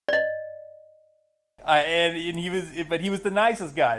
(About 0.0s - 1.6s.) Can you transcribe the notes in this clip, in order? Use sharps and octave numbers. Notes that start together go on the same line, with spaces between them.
D5 D#5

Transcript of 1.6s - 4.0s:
I, and, and he was, but he was the nicest guy.